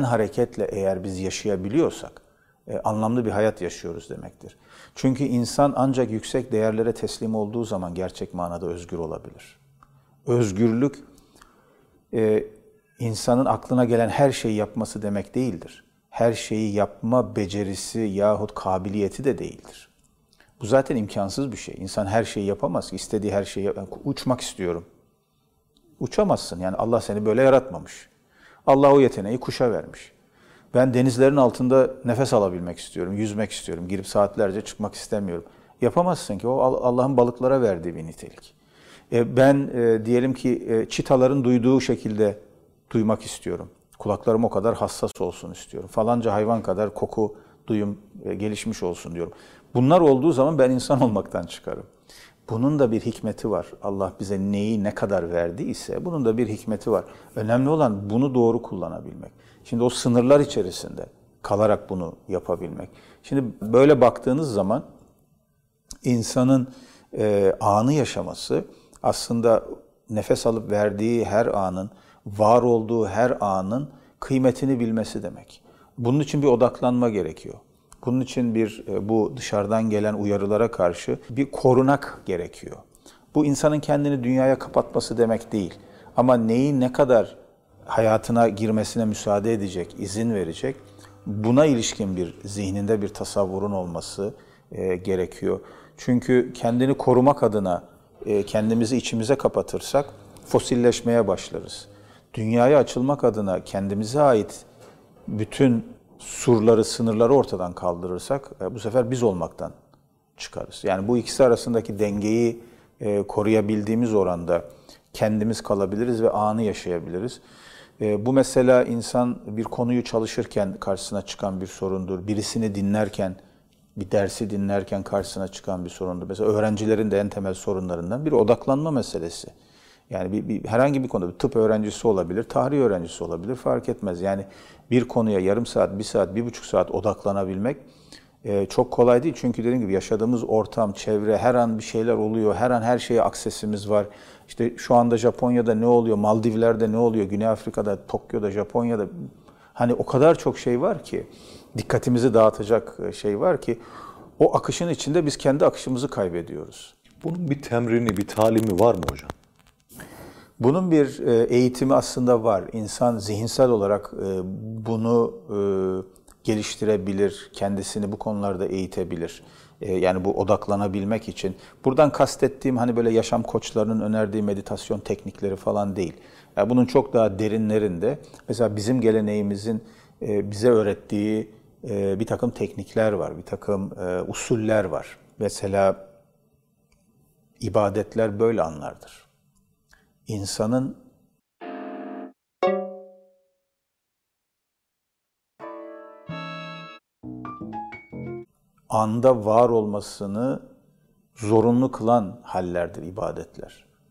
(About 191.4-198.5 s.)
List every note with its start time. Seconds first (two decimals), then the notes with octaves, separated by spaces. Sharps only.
191.61 G#3 C4 C#4 D#4 F4 A4
192.63 G3 F#4 C#5
195.60 A3 D#4 E4 F#4 D5
196.29 E3 A#3 C#4 D#4 A4 C#5 E6
197.23 B1
197.45 D6
197.61 A1
197.73 G#5
197.92 C#7
198.13 F1
198.26 F4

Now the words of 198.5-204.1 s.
anda var olmasını zorunlu kılan hallerdir ibadetler.